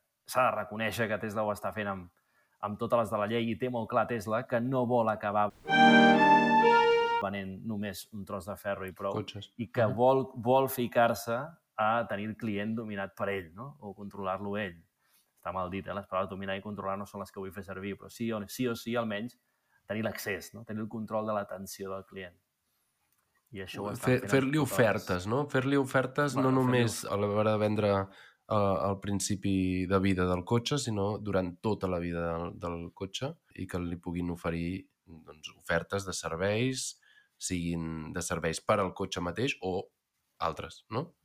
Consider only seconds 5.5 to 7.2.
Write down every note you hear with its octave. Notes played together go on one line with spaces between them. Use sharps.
D#3 G3 A#3 D4 G5
A5
A#4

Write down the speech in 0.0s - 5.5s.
s'ha de reconèixer que Tesla ho està fent amb, amb totes les de la llei i té molt clar Tesla que no vol acabar